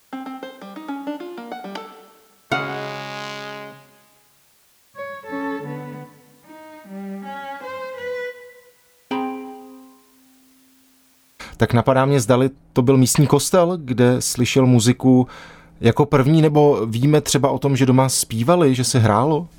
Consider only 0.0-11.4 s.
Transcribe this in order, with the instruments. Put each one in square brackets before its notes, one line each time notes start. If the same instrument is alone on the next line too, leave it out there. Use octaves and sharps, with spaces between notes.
[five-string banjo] C4
C4
C5
G3
D#4
C#4
D4
F4
A#3
F#5
G3
A4
[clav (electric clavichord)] C#3 F#4 D#5 [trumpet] G#3 [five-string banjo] F5 [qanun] F#5
[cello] C#5
C#4 A4
D3 B3
D#4
G3
C#4
C5
B4
[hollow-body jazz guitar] C4 G#4 G5 A#5 B5